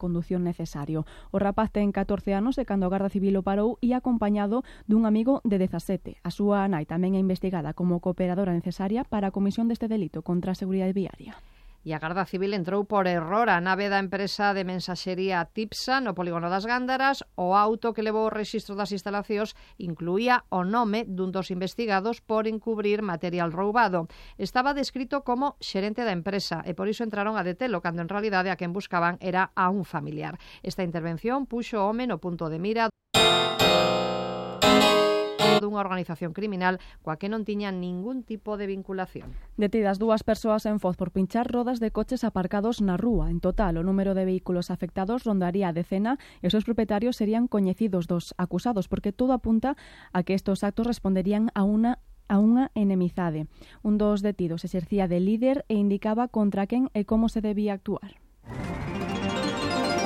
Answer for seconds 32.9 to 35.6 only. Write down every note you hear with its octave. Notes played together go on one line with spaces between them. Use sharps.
B2 A3 F4 G4 G5 D#6
B1 F3 G4 D#5
G#3 B3 C4 D#4 C5 D5
D#4 G#4 C#5 B5 C6
D3 G#3 F4 F#4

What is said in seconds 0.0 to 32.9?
condución necesario. O rapaz ten 14 anos e cando cando a Garda Civil o parou e acompañado dun amigo de 17. A súa nai tamén é investigada como cooperadora necesaria para a comisión deste delito contra a seguridade viaria e a Garda Civil entrou por error a nave da empresa de mensaxería Tipsa no polígono das Gándaras. O auto que levou o registro das instalacións incluía o nome dun dos investigados por encubrir material roubado. Estaba descrito como xerente da empresa e por iso entraron a detelo, cando en realidade a quen buscaban era a un familiar. Esta intervención puxo o home no punto de mira